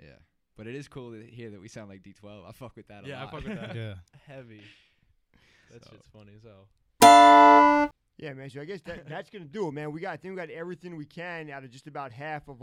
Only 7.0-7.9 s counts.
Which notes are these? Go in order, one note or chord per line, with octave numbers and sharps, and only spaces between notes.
D4 A4 F5 B5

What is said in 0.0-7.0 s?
Yeah. But it is cool to hear that we sound like D12. I fuck with that a Yeah, I lot. fuck with that. Yeah. Heavy. That So- shit's funny as hell.